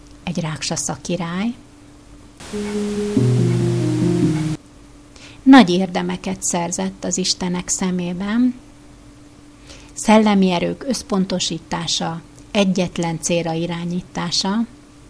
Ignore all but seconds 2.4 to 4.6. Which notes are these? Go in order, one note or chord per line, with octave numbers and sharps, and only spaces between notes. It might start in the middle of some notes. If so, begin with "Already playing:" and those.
G#3
G#3
G#3
B2
F3
F3
D#4
F3
D#3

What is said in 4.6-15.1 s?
nagy érdemeket szerzett az Istenek szemében, szellemi erők összpontosítása, egyetlen célra irányítása